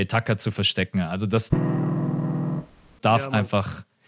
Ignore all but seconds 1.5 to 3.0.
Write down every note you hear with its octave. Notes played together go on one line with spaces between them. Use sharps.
B2 D3 E3 F#3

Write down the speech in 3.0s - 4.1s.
darf ja, einfach,